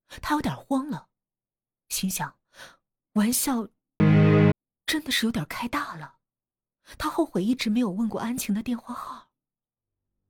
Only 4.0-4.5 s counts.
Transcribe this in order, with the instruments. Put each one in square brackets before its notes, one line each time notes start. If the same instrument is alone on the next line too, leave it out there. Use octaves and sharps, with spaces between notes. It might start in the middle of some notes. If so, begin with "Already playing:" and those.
Already playing: [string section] G#2 D#3 G#3